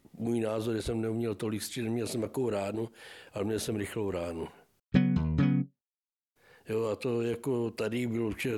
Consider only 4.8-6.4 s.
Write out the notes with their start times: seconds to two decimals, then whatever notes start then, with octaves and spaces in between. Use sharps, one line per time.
4.94 C#3 F#3 B3
5.16 D#2
5.38 C#3 F#3 B3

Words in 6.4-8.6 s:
Jo, a to jako tady byl,